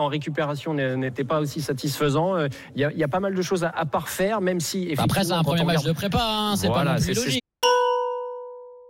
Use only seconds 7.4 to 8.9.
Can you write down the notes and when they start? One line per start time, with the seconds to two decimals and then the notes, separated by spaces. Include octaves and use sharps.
7.63 B4 A#5 B5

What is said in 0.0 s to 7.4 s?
en récupération n'était pas aussi satisfaisant. Euh, Il y, a, il y a pas mal de choses à, à parfaire, même si Après, c'est un premier match regarde- de prépa, hein, c'est Voilà, pas c'est- ce